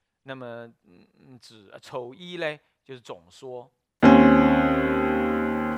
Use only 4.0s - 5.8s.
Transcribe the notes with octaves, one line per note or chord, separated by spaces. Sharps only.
D#2 C4 C#4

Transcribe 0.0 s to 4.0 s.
那么嗯嗯，子丑一呢，就是总说，